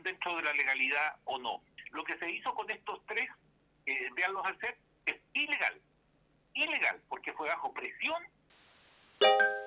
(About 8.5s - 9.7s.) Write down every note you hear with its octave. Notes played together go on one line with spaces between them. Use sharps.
G#4 C5 D#5 G5
G6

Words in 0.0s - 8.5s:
dentro de la legalidad o no. Lo que se hizo con estos tres, eh, veanlos al set, es ilegal. Ilegal, porque fue bajo presión,